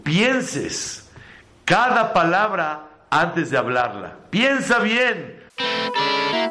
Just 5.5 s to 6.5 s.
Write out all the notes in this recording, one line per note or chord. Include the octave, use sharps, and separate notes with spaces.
A3 C4 B4
G#3 C#4 A4 D5 B5
A#3 E4 F#4